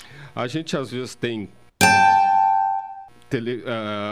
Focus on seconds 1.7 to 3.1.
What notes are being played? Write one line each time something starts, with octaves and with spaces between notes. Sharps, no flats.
G5 A5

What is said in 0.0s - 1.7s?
a gente às vezes tem